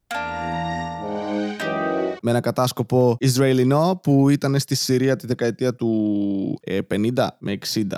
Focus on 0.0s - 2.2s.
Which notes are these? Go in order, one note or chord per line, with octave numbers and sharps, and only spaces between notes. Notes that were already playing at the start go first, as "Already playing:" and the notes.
E2 A#3 D4 A#5 A#6
G#2 G#3 D#4 F#5 G5
F#2 E3 D#4 F#4 G4